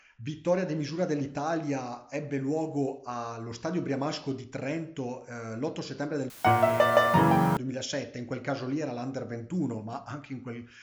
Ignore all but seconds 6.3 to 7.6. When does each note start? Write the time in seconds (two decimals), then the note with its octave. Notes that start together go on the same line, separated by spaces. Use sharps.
6.44 A#2 A#3 F#5
6.63 E5
6.80 D5
6.97 D5
7.14 F#2 C#3 E3 A#3 A#5
7.31 G5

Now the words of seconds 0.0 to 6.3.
vittoria di misura dell'Italia ebbe luogo allo stadio Briamasco di Trento eh, l'8 settembre del